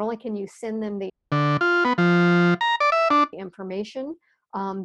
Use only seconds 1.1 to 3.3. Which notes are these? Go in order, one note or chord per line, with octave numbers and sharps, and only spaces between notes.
D3
F4
B3
F3
A#5
D5
E5
D4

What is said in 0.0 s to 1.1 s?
only can you send them the